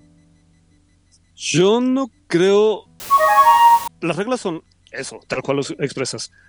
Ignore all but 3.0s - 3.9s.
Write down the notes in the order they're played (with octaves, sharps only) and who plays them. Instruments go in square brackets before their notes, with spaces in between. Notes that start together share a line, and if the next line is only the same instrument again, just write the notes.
[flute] C#6
D#5
G#5
C#6
A#5